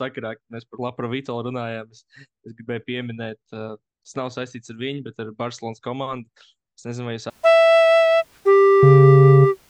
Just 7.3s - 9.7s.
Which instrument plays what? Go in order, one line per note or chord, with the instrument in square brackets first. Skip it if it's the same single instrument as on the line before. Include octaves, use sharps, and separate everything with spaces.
[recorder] E5
G4
[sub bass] C#3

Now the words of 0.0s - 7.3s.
sakarā, kad mēs par Laprovito runājām. Es, es gribēju pieminēt, uh, tas nav saistīts ar viņu, bet ar Barcelonas komandu. Es nezinu, vai jūs